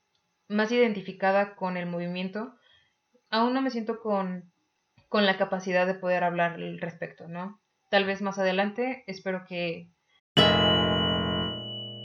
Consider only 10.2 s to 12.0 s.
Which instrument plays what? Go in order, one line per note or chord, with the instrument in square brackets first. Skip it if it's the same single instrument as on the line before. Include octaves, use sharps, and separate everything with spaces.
[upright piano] F1 [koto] A#2 G#3 E5 [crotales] F#7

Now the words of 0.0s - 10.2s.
más identificada con el movimiento, aún no me siento con, con la capacidad de poder hablar al respecto, ¿no? Tal vez más adelante espero que,